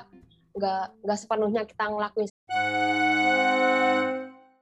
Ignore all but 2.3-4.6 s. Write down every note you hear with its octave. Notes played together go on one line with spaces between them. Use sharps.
G#2 F#5 F#6
C4